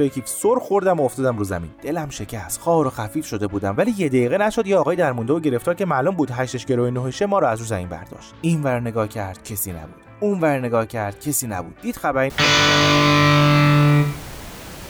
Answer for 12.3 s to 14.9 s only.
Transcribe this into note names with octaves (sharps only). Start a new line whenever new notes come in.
D3 B4